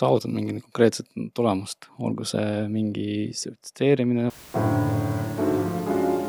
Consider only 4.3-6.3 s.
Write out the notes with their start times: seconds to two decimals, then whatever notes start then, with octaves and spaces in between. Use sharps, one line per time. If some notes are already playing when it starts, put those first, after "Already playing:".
4.54 F#1 A2 D3
5.37 G#2 D3 A3 F#4
5.58 F3
5.86 G#3 C#4 D4 F4 F#4